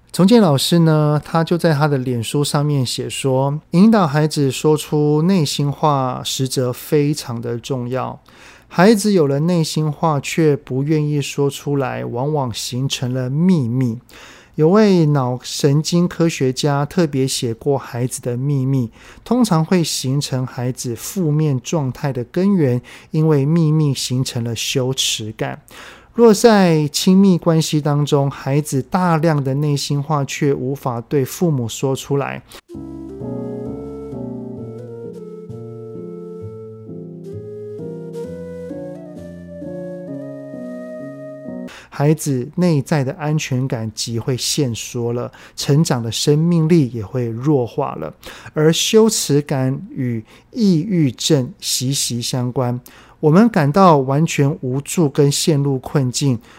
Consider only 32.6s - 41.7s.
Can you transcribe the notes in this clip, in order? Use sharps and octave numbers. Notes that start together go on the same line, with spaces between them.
F4
C#2 E4
G4
B2 F#3 A3 C#4 G#4
C#2 A4
B2 F#3 A3 C#4 G4
A#2 A4
B4
A#4
F3 G#3
A#4
A4
A#2 A4
F3 G#3
A2
E3 G3 C4 F4
G4
A2 G#4
E3 G3 C4 F4 A#4
A#4
F2 B4
D3 F3 C#5
E5
D#5
F2 D5
D3 F3 C#5
C#3 D#5
D5
D#5
F#3 B3
C#3
F#3 B3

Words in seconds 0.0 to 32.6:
崇建老师呢，他就在他的脸书上面写说，引导孩子说出内心话，实则非常的重要。孩子有了内心话，却不愿意说出来，往往形成了秘密。有位脑神经科学家特别写过，孩子的秘密通常会形成孩子负面状态的根源，因为秘密形成了羞耻感。若在亲密关系当中，孩子大量的内心话却无法对父母说出来，